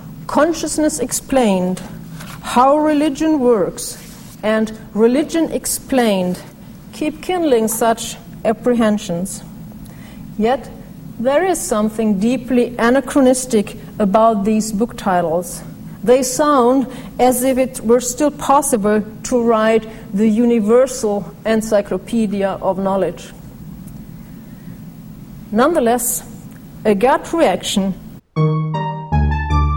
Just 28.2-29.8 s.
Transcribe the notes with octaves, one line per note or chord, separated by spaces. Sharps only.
D#3 C#6
G3 A#5
D2 G#5
A5
D2 D6